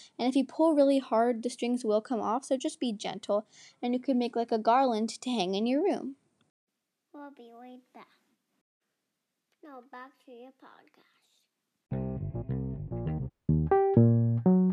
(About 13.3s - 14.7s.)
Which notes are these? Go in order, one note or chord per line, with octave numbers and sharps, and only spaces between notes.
D#2
G4
A#2
F#3